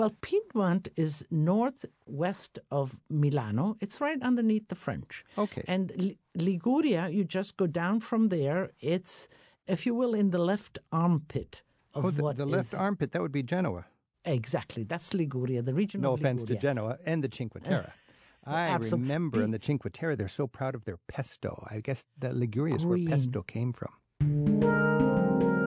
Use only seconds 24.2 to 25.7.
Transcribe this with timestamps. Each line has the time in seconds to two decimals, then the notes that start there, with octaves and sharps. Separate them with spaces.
24.21 D3
24.47 G#3
24.62 A#4
25.00 C4
25.17 F#3
25.41 A#4